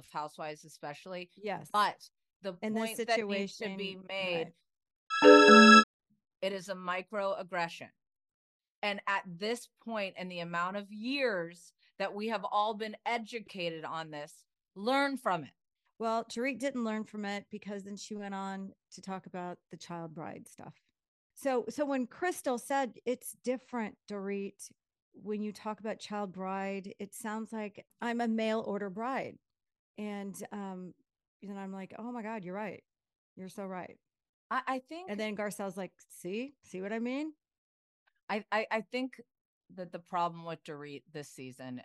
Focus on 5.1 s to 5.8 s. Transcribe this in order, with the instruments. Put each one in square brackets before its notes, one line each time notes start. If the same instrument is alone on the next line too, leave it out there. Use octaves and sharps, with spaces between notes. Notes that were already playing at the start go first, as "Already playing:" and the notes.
Already playing: [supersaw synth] E6 G#6
[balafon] D4 G#4 B4 D5
A3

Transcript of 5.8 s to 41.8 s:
it is a microaggression. And at this point, in the amount of years that we have all been educated on this, learn from it. Well, Dorit didn't learn from it because then she went on to talk about the child bride stuff. So so when Crystal said it's different, Dorit, when you talk about child bride, it sounds like I'm a mail order bride. And um, and I'm like, oh my God, you're right. You're so right. I, I think and then Garcelle's like, see, see what I mean? I, I, I think that the problem with Dorit this season